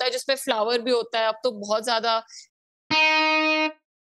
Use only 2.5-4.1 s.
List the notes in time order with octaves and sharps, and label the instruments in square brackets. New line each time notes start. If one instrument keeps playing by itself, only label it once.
[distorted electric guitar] D#4